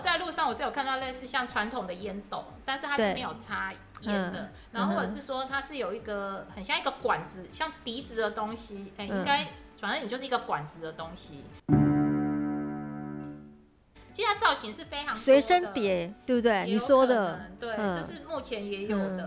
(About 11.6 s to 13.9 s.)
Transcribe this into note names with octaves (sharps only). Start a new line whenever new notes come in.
D2 D3